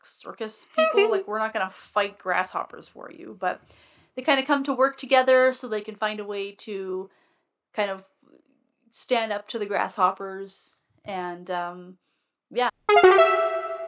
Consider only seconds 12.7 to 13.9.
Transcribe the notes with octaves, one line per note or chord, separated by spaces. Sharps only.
G#4
F5
F#4
G4
E5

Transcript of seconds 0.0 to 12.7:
circus people like we're not gonna fight grasshoppers for you. But they kind of come to work together so they can find a way to kind of stand up to the grasshoppers and um yeah